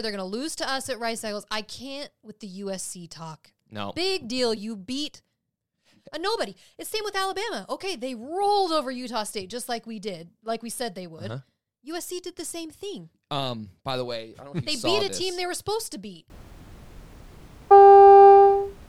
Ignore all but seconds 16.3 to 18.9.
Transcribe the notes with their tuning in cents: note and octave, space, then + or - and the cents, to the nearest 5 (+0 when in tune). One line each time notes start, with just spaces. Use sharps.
G4 +20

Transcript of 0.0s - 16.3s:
They're going to lose to us at Rice Eccles. I can't with the USC talk. no. Big deal. You beat a nobody. It's same with Alabama. Okay, they rolled over Utah State just like we did, like we said they would. Uh-huh. USC did the same thing. Um. By the way, I don't know if you They saw beat a this. team they were supposed to beat.